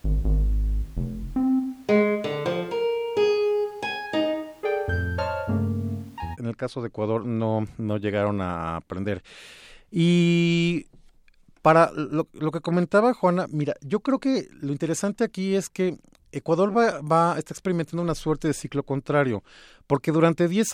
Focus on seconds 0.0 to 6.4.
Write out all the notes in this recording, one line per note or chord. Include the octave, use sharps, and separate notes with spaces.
G#1
G#1
F1
C4
G#3
D3
F3
A#4
G#4
G#5
D#4
G#4 A4 D5 G5
F2 A2 A4 G6
C5 C#5 D#5 A5 F6
G2 C#3 A3 A#3 C#4
E2 G#5 A#5